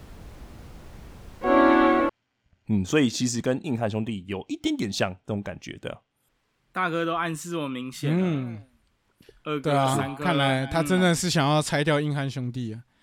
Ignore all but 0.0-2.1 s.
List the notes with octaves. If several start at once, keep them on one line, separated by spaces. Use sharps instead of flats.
B3 C#4 D4 E4 F#4 C#5